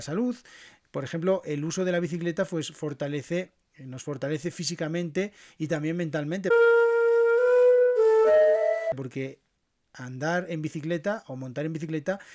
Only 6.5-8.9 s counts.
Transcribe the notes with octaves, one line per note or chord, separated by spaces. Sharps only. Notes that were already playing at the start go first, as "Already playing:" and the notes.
Already playing: A#4
B4
A4
D#5
E5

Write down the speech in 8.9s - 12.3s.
porque andar en bicicleta o montar en bicicleta